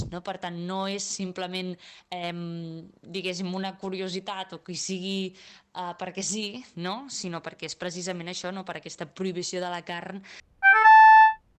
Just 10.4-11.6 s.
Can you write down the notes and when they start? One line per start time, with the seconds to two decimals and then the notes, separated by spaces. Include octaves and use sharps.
10.63 G5
10.74 A4
10.84 A5